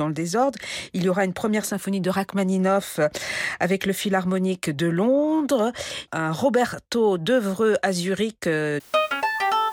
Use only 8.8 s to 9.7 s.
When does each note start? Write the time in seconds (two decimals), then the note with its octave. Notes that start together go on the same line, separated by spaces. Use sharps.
8.94 D#5
9.11 C#4
9.23 A5
9.40 G4
9.52 A4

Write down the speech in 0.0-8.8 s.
dans le désordre. Il y aura une première symphonie de Rachmaninoff avec le Philharmonique de Londres, un Roberto d'Evreux à Zurich euh,